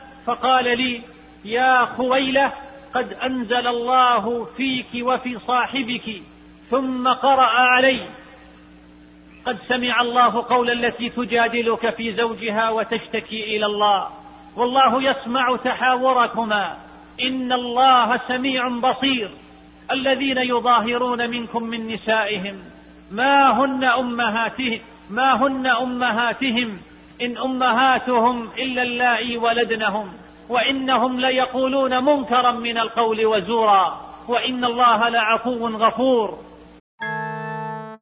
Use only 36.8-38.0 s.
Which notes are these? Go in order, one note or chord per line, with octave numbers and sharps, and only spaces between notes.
D#3 A3 A5 G#6 C7